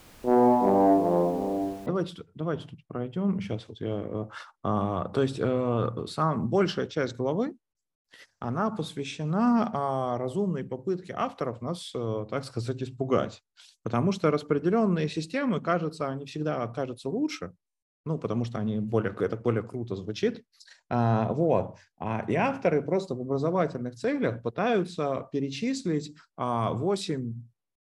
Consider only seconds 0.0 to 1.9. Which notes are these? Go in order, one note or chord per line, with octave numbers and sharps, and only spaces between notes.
B2
G2
F2
G2